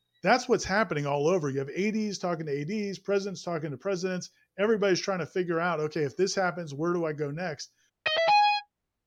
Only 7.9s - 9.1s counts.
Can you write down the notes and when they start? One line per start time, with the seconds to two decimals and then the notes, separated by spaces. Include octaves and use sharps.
8.07 D#5
8.18 E5
8.28 G#5